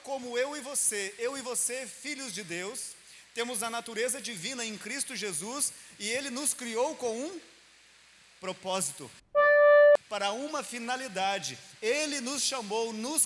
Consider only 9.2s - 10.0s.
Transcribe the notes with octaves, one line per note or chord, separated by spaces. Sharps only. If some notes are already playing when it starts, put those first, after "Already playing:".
D5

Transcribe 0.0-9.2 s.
como eu e você, eu e você, filhos de Deus, temos a natureza divina em Cristo Jesus e Ele nos criou com um propósito,